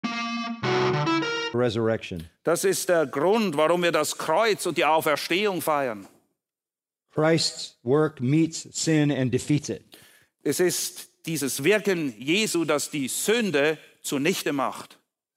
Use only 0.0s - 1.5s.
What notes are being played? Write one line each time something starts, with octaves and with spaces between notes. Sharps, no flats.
A#3
C2 F#4
D3
E4
A#4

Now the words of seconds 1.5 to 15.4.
resurrection. Das ist der Grund, warum wir das Kreuz und die Auferstehung feiern. Christ's work meets sin and defeats it. Es ist dieses Wirken Jesu, das die Sünde zunichte macht.